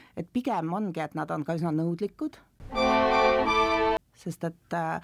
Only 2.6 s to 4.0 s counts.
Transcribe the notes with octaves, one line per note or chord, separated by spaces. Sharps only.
A3 C4 F#4 D6
D6
A3 E4 A4 D6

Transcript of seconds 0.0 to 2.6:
et pigem ongi, et nad on ka üsna nõudlikud,